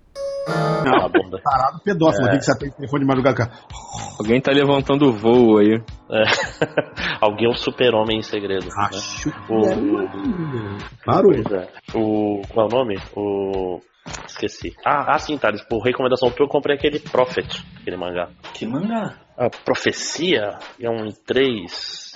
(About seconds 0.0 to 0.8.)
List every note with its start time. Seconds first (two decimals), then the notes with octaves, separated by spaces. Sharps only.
0.16 C#5
0.47 D#3 E3 G3 A3 D#4 F4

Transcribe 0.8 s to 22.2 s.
na bunda. Tarado pedófilo, É. tem que você atende o telefone de madrugada. Alguém tá levantando o voo aí. É. alguém é um super-homem em segredo. Né? Acho que O, era um- Parou. pois é. O. Qual é o nome? O. Esqueci. Ah, ah sim, Thales. Por recomendação tua, eu comprei aquele Prophet, aquele mangá. Que mangá? A Profecia é um em três.